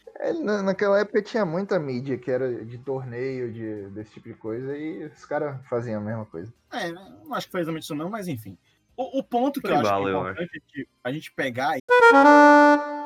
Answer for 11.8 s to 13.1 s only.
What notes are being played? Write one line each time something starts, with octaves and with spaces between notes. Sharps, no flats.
B4
A#4
C#4
D4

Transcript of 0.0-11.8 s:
É, na- naquela época tinha muita mídia que era de torneio, de, desse tipo de coisa, e os caras faziam a mesma coisa. É, não acho que foi exatamente isso não, mas enfim. O, o ponto que eu acho que Tribal, é importante a gente, a gente pegar